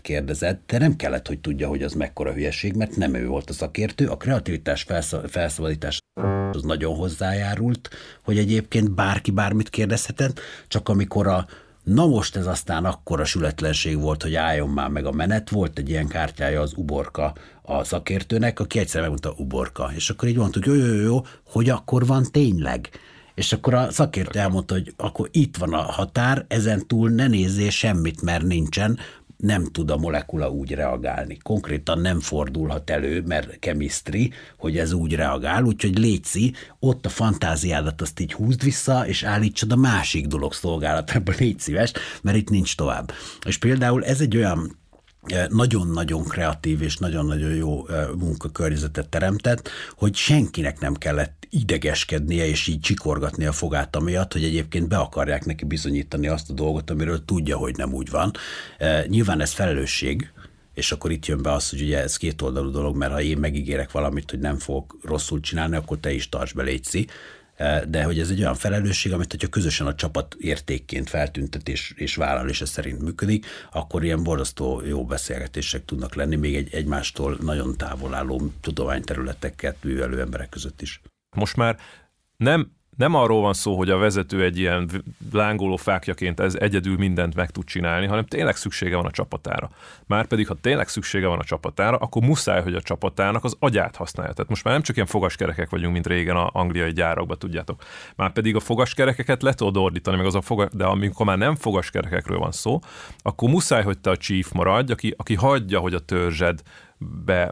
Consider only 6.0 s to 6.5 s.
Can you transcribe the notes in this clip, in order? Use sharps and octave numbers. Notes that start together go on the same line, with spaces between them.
G2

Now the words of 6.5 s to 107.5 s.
az nagyon hozzájárult, hogy egyébként bárki bármit kérdezhetett, csak amikor a Na most ez aztán akkora sületlenség volt, hogy álljon már meg a menet, volt egy ilyen kártyája az uborka a szakértőnek, aki egyszer megmondta uborka, és akkor így mondtuk, jó, jó, jó, jó, hogy akkor van tényleg. És akkor a szakértő elmondta, hogy akkor itt van a határ, ezen túl ne nézzél semmit, mert nincsen, nem tud a molekula úgy reagálni. Konkrétan nem fordulhat elő, mert chemistry, hogy ez úgy reagál, úgyhogy létszi, ott a fantáziádat azt így húzd vissza, és állítsad a másik dolog szolgálatába, légy szíves, mert itt nincs tovább. És például ez egy olyan nagyon-nagyon kreatív és nagyon-nagyon jó munkakörnyezetet teremtett, hogy senkinek nem kellett idegeskednie és így csikorgatni a fogát amiatt, hogy egyébként be akarják neki bizonyítani azt a dolgot, amiről tudja, hogy nem úgy van. Nyilván ez felelősség, és akkor itt jön be az, hogy ugye ez két oldalú dolog, mert ha én megígérek valamit, hogy nem fogok rosszul csinálni, akkor te is tarts be, légy de hogy ez egy olyan felelősség, amit hogyha közösen a csapat értékként feltüntet és, és vállal, és ez szerint működik, akkor ilyen borzasztó jó beszélgetések tudnak lenni, még egy egymástól nagyon távol álló tudományterületeket művelő emberek között is. Most már nem nem arról van szó, hogy a vezető egy ilyen lángoló fákjaként ez egyedül mindent meg tud csinálni, hanem tényleg szüksége van a csapatára. Márpedig, ha tényleg szüksége van a csapatára, akkor muszáj, hogy a csapatának az agyát használja. Tehát most már nem csak ilyen fogaskerekek vagyunk, mint régen a angliai gyárakban, tudjátok. Márpedig a fogaskerekeket le tudod ordítani, meg az a foga, de amikor már nem fogaskerekekről van szó, akkor muszáj, hogy te a chief maradj, aki, aki hagyja, hogy a törzsed be